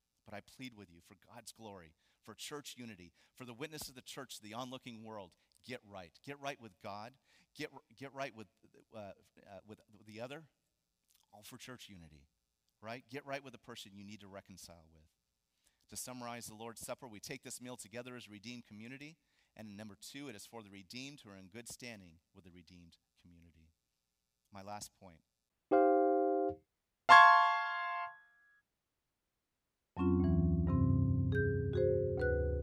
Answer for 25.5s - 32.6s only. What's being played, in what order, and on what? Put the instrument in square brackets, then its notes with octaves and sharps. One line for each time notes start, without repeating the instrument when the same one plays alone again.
[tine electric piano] D#4 G4 C5 F5
[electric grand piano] F5 A5 C6 C#6 G#6
[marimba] F2 F#3 C4 C#4 F4
D2 E3
G2 C3 C4
G#4 G6
F#4 G#4 C5
D2 B4 F#6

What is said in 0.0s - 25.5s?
But I plead with you for God's glory, for church unity, for the witness of the church the onlooking world. Get right. Get right with God. Get, get right with, uh, uh, with the other. All for church unity right? Get right with the person you need to reconcile with. To summarize the Lord's Supper, we take this meal together as a redeemed community. And number two, it is for the redeemed who are in good standing with the redeemed community. My last point,